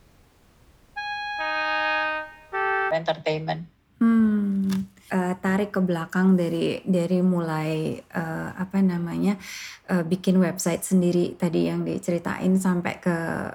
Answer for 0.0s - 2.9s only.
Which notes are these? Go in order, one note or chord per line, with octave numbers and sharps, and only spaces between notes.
G#5
D#4
G4 A4